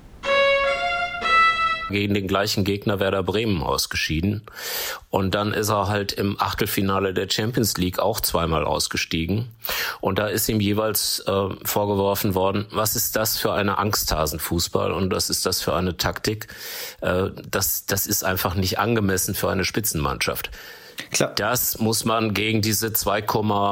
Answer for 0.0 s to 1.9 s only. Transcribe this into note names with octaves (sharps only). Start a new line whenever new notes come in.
C#5
F5
E5